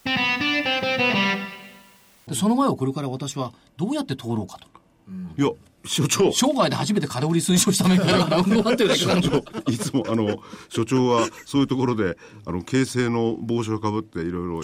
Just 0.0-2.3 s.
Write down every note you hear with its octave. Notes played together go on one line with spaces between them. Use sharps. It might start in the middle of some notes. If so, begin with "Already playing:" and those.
C4
B3
D4
C4
C4
B3
A3
G3